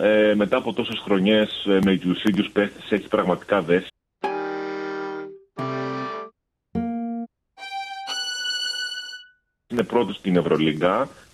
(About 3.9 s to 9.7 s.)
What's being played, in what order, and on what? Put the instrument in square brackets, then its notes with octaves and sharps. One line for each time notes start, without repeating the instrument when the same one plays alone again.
[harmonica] D#3 G3 [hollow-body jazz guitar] G4 G5 G#5
[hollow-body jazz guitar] C3 [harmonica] G3 A3 D6
[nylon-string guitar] A#3
[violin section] G5
F#6